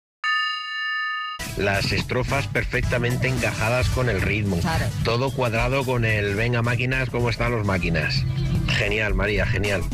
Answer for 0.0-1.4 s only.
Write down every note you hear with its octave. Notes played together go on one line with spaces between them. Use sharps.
D#6 A6 C#7 F7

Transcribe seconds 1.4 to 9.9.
Las estrofas perfectamente encajadas con el ritmo. Todo cuadrado con el venga máquinas, ¿cómo están los máquinas? Genial, María, genial.